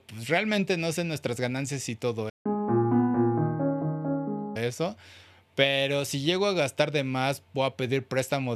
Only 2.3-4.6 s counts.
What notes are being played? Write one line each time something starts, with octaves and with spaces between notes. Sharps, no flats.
G#3
A#2
B3
A#2
D#3
C#4
D#3
C#4
G#3